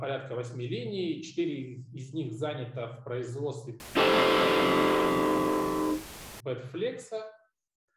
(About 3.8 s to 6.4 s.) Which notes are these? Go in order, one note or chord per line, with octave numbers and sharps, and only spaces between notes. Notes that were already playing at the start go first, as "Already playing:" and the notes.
D#4 G4 A4 C5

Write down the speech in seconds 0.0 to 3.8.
порядка 8 линий, 4 из них занято в производстве